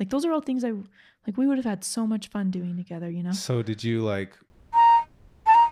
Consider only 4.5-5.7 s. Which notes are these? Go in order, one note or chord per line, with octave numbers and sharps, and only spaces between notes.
A#5
A5
A#5